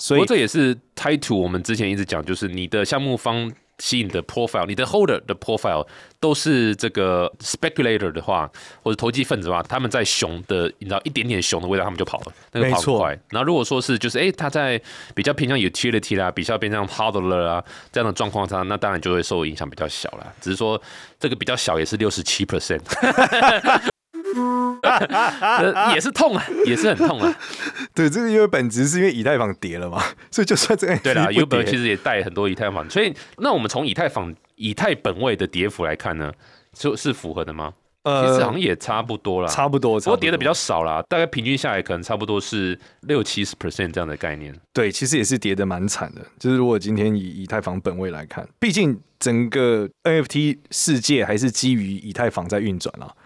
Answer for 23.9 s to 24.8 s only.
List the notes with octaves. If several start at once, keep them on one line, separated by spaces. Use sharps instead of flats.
E4
G4
B3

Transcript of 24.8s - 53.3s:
也是痛啊，也是很痛啊。对这个因为本质是因为以太坊跌了嘛， 所以就算这个对啦跌本其实也带很多以太坊，所以那我们从以太坊以太本位的跌幅来看呢，就是符合的吗？其实好像也差不多啦，呃差不多，不过跌的比较少啦，大概平均下来可能差不多是六七十 percent 这样的概念。对，其实也是跌的蛮惨的。就是如果今天以以太坊本位来看，毕竟整个 NFT 世界还是基于以太坊在运转啦。